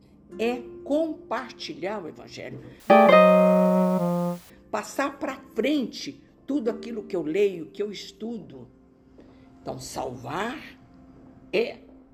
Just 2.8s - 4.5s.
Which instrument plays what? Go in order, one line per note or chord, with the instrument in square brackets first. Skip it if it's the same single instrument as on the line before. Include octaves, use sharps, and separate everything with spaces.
[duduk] A3 [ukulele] G4 G#4 D5
[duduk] F#3 [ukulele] C5 D#5
[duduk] F3